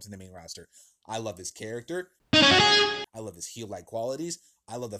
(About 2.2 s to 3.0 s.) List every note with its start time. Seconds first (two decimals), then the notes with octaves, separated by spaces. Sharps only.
2.34 D#4
2.42 C#4
2.51 F#4
2.60 G#4